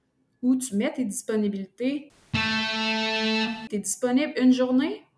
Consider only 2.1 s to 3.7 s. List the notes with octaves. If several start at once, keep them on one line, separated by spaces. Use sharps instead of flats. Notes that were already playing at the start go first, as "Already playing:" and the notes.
A3 A4